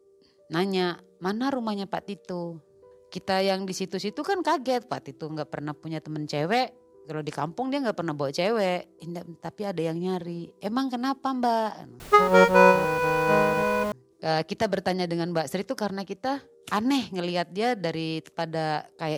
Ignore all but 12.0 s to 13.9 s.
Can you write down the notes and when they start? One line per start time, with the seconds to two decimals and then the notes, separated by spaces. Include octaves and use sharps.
12.13 G#4
12.19 F#3
12.33 A#4
12.47 F#3
12.54 B4
12.73 D#3
13.01 D#3
13.28 G#3
13.56 G#3